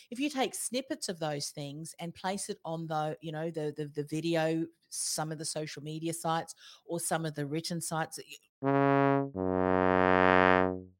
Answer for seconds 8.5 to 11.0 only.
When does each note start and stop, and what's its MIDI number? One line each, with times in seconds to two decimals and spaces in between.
8.64 9.25 49
9.36 10.91 42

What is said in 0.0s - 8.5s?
If you take snippets of those things and place it on the you know the the, the video some of the social media sites or some of the written sites